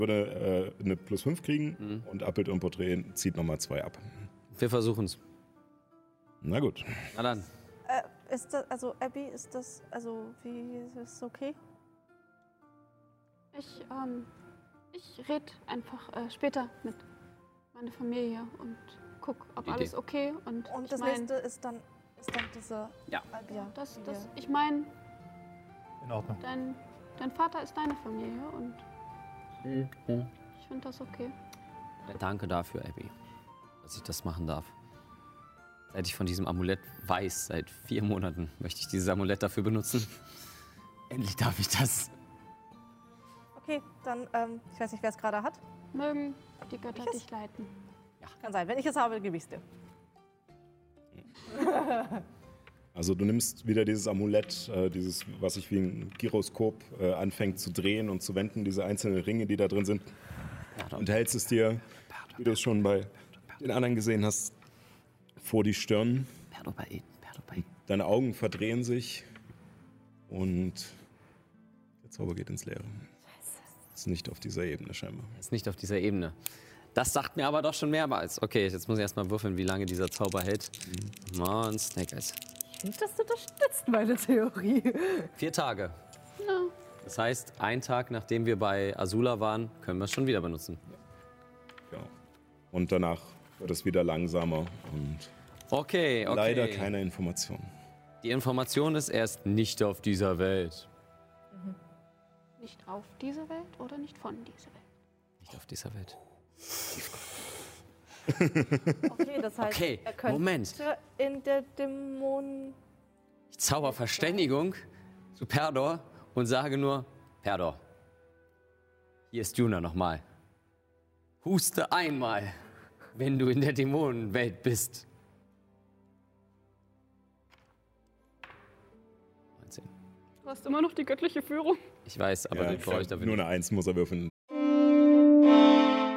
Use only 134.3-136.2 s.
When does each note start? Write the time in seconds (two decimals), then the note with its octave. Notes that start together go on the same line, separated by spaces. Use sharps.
134.52 C4 D4
135.44 A3 C4